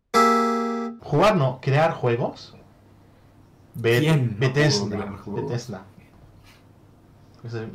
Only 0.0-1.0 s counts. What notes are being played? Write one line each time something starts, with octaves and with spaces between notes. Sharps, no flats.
A#3 G4 G#4 E5